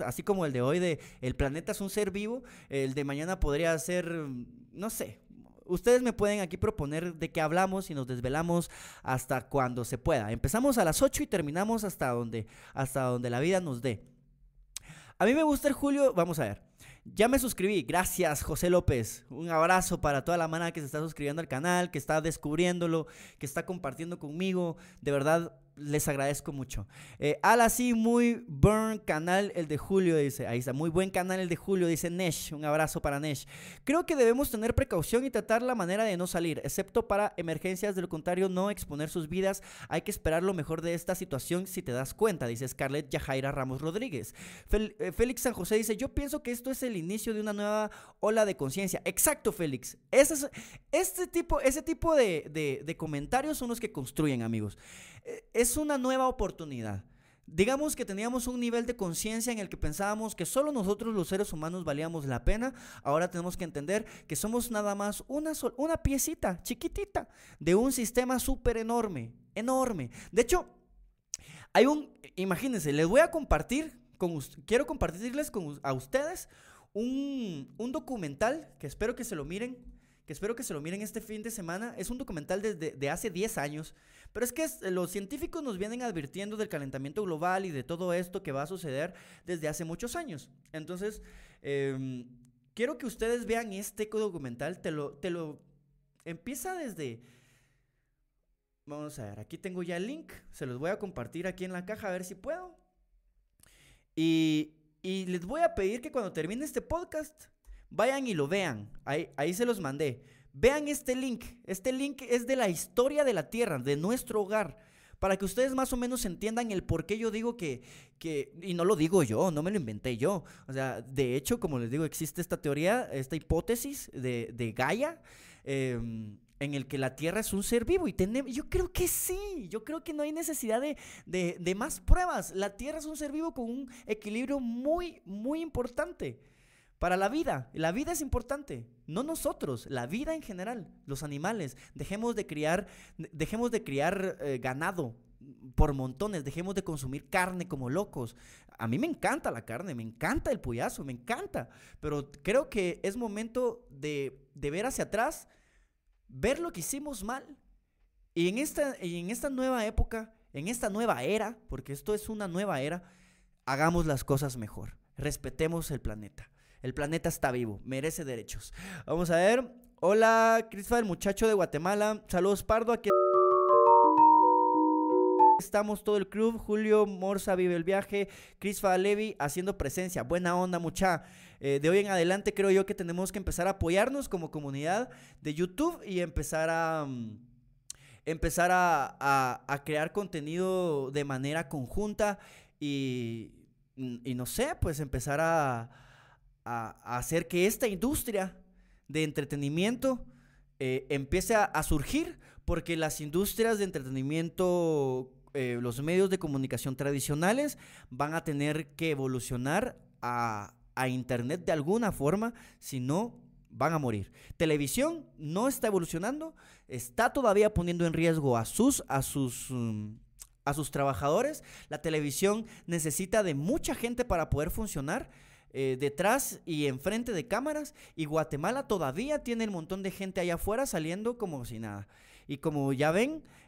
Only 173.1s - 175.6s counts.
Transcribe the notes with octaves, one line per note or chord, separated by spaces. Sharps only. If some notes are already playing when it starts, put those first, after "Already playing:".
Already playing: F#4 A#4 D5 D#6 E6
F#4 D6
C#6
A#4 D5 C6
A#5
D#4 B5
A#5
B5
F#4 B4
D#4
F#4 B4
A5